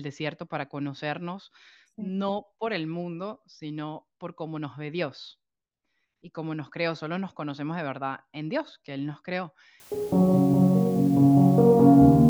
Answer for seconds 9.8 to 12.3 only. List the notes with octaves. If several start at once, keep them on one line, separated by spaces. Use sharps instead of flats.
G#4
F#3
C#3
F#3
A#3
C#3
C#3
F#3
A#3
C#3
D#2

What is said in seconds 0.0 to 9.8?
desierto, para conocernos, no por el mundo, sino por cómo nos ve Dios y cómo nos creó. Solo nos conocemos de verdad en Dios, que Él nos creó.